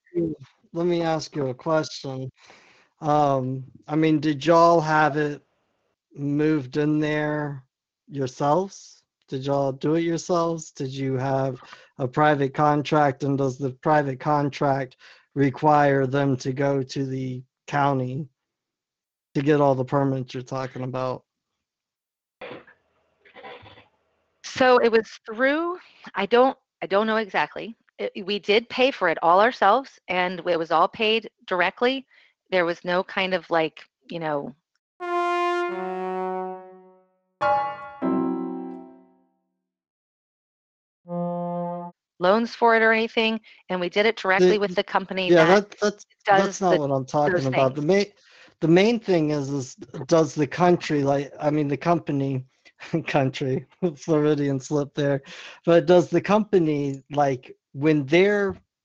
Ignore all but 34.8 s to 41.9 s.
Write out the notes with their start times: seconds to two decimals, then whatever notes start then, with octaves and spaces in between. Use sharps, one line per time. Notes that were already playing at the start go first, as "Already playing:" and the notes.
35.02 F4
35.70 F#3
37.41 D5 G#5 C#6 F6 B6
38.02 F#3 C4 E4
41.07 F3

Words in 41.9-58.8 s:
loans for it or anything, and we did it directly The- with the company Yeah, that that, that's that's not the- what I'm talking about. The main the main thing is is does the country like I mean the company country Freudian slip there, but does the company like when they're